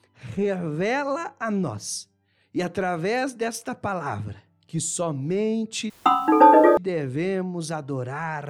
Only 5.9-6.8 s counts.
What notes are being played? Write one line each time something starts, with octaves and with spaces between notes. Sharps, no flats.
C#4 F#5 B5 C6 D#6 E6
D#4 A4
D4 D#4 C5 C#5 A5 D#6
D4 D#4 G#4 B4 D#5
F4 G#4 A4 C#5 D5 D#6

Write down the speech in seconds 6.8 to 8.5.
devemos adorar